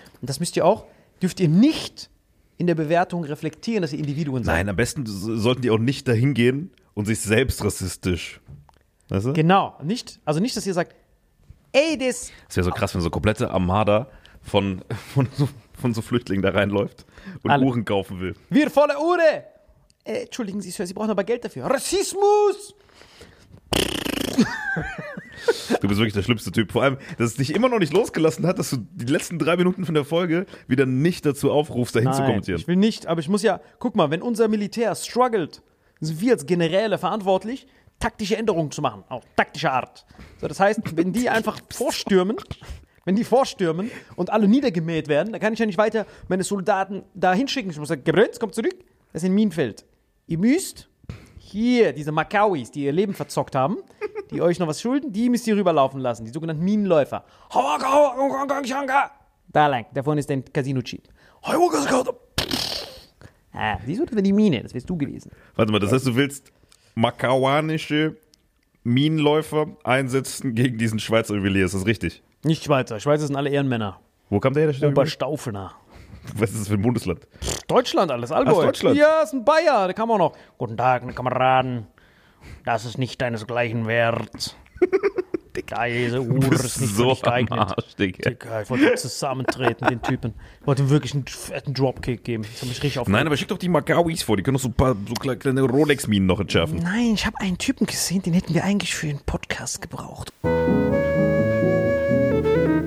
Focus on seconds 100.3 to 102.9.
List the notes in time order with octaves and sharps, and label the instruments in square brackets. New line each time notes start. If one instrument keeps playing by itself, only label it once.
[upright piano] E2 [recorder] B4
[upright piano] C#3 G#3 B3
[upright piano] D#2 [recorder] C#5
[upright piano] D#3 G#3
A2
E3 B3 F#4
E2
B2 G#3 C#4
[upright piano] D#2 [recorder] A4
[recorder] A4
[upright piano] C#3 E3 [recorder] B4
[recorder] D#4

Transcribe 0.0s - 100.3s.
Und das müsst ihr auch, dürft ihr nicht in der Bewertung reflektieren, dass ihr Individuen seid. Nein, am besten so- sollten die auch nicht dahin gehen und sich selbst rassistisch. Weißt du? Genau, nicht, also nicht, dass ihr sagt, ey, das, Das wäre so krass, wenn so komplette Armada von, von, so, von so Flüchtlingen da reinläuft und Alle. Uhren kaufen will. wir volle Uhr. Äh, entschuldigen Sie, Sir, Sie brauchen aber Geld dafür. Rassismus! Du bist wirklich der schlimmste Typ. Vor allem, dass es dich immer noch nicht losgelassen hat, dass du die letzten drei Minuten von der Folge wieder nicht dazu aufrufst, dahin zu Nein, kommentieren. ich will nicht, aber ich muss ja, guck mal, wenn unser Militär struggelt, sind wir als Generäle verantwortlich, taktische Änderungen zu machen, auf taktische Art. So, das heißt, wenn die einfach vorstürmen, wenn die vorstürmen und alle niedergemäht werden, dann kann ich ja nicht weiter meine Soldaten da hinschicken. Ich muss sagen, Gebrenz, kommt zurück, das ist ein Minenfeld. Ihr müsst hier, diese Makauis, die ihr Leben verzockt haben, die euch noch was schulden, die müsst ihr rüberlaufen lassen, die sogenannten Minenläufer. Da lang, da vorne ist ein Casino-Chip. Ah, siehst du, das wäre die Mine, das wärst du gewesen. Warte mal, das heißt, du willst makauanische Minenläufer einsetzen gegen diesen Schweizer Juwelier, ist das richtig? Nicht Schweizer, Schweizer sind alle Ehrenmänner. Wo kam der her? der? Oberstaufener. Was ist das für ein Bundesland? Deutschland alles, Allgäu. Ach, Deutschland. Ja, ist ein Bayer, der kam auch noch. Guten Tag, meine Kameraden. Das ist nicht deines-gleichen wert. Diese Uhr Du ist nicht so geeignet. Arsch, Digga. Digga, ich wollte zusammentreten, den Typen. Ich wollte ihm wirklich einen fetten Dropkick geben. Das hat mich richtig aufgeregt. Nein, aber schick doch die Makauis vor, die können doch so ein paar so kle- kleine Rolex-Minen noch entschärfen. Nein, ich habe einen Typen gesehen, den hätten wir eigentlich für einen Podcast gebraucht.